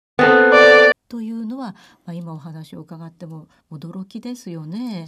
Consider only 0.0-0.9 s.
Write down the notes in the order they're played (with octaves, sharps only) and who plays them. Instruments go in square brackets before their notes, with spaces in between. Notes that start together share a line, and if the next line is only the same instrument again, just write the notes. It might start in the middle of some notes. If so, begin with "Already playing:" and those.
[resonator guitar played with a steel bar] B3 C4 A4
[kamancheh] D5